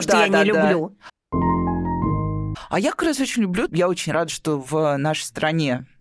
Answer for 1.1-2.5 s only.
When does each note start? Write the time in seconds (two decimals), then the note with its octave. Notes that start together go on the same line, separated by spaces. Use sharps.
1.32 F1 F2 C3 F3 C6
1.42 A#5
1.49 C6
1.67 G#5
1.85 A#5
2.02 G#1 G#2 D#3 C6